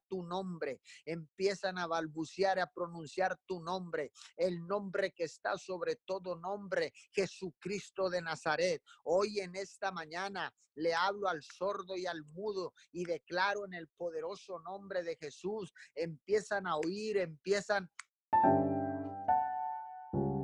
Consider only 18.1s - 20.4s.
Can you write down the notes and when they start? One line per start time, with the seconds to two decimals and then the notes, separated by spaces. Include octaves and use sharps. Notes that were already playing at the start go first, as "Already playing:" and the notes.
18.33 A5
18.43 G2 D3 G3 C#4 E5 G5
19.28 F#5 A5
20.13 C#2 C#3 G3 C#4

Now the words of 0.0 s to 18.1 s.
tu nombre. Empiezan a balbucear y a pronunciar tu nombre, el nombre que está sobre todo nombre, Jesucristo de Nazaret. Hoy en esta mañana le hablo al sordo y al mudo y declaro en el poderoso nombre de Jesús, empiezan a oír, empiezan